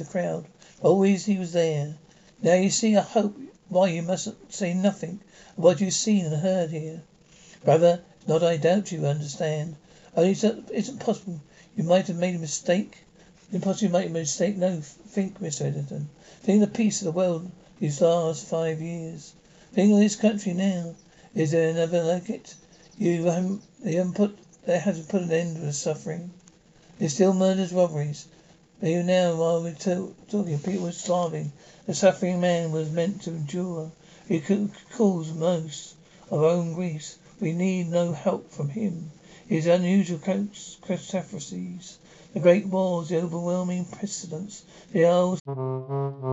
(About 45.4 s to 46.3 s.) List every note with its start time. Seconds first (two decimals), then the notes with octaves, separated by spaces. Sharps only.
45.47 C#3
45.55 C3
45.85 C#3
46.16 C3